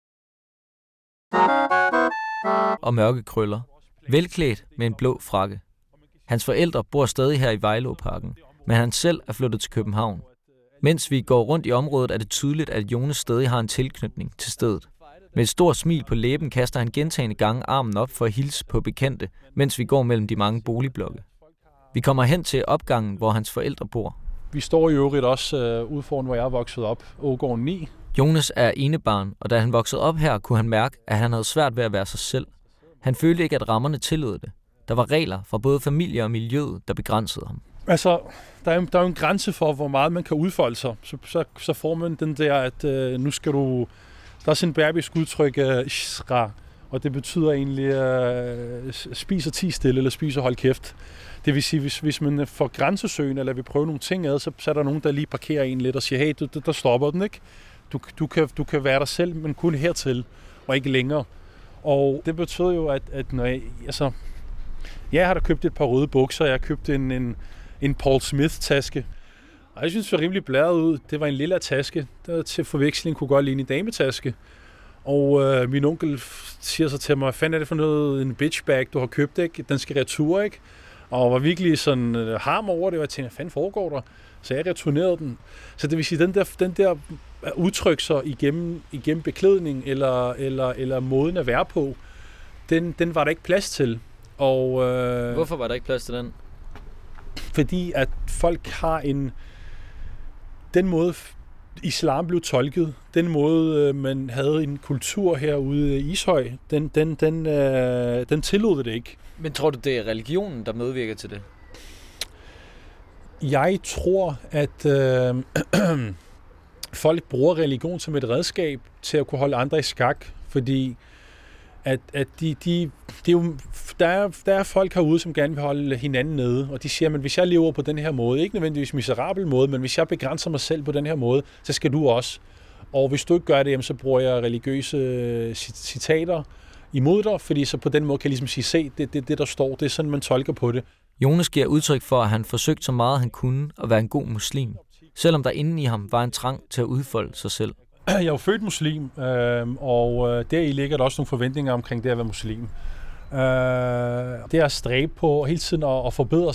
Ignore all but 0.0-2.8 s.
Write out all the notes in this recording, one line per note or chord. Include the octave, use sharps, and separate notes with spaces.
F#3 G#3 A#3 A#5
C#4 D#4 F5
F#4 C#5 F#5 G#5
B3 E4 C5 C#6
A5
G3 A3 E5